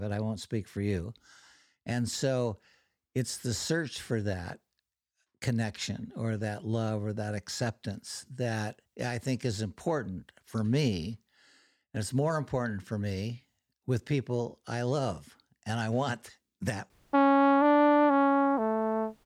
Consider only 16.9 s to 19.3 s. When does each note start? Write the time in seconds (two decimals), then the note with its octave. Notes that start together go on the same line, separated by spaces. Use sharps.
17.14 C#4
17.62 D4
18.10 C#4
18.58 A3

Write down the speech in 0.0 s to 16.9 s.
it. I won't speak for you. And so it's the search for that connection or that love or that acceptance that I think is important for me. And it's more important for me with people I love and I want that